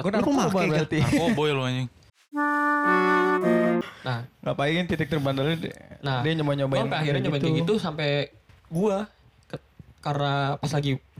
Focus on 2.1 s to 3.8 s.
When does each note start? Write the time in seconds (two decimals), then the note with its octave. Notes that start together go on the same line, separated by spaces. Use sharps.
2.33 D4
2.85 F#3 F#4
3.42 F3 A#3 D#5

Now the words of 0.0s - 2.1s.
gue narkoba berarti. Narkoboy lo anjing.